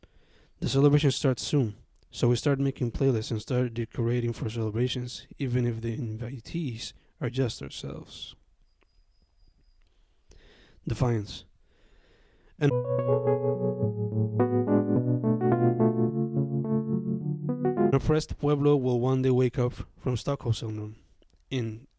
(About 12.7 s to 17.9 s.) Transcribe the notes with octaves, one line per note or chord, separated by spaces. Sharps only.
B2 B4
C#5
B2 C#5
G#4
A4
B3 G#4
F#3
A2
A2
B3 F#4
G#3 D4
B2
A3
F#4
B2 F4
A3
C#3
C#3
A3
F#3
D3
B3
F#4
G#3 F4